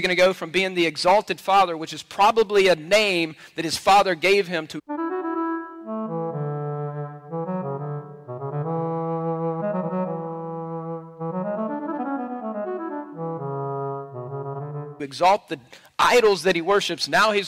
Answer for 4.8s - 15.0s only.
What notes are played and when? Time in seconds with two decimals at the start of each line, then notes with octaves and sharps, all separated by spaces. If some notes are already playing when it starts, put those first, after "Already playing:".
4.89 D4
4.98 E4
5.10 F#4
5.23 E4
5.35 E4
5.84 A3
6.08 E3
6.32 D3
7.30 E3
7.46 F#3
7.63 C#3
7.79 D3
8.28 B2
8.39 C#3
8.52 D3
8.64 E3
9.62 G#3
9.73 F#3
9.83 E3
9.90 F#3
10.06 E3
11.20 E3
11.32 F#3
11.44 G#3
11.57 A3
11.69 D4
11.80 D4
11.88 E4
11.92 D4
11.99 B3
12.05 C#4
12.18 B3
12.29 B3
12.41 A3
12.54 G#3
12.66 F#4
12.79 E4
12.90 D4
13.15 E3
13.39 C#3
14.13 B2
14.29 C#3
14.44 C#3
14.55 C#3
14.60 D3
14.73 D3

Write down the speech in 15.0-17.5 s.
exalt the idols that he worships, now he's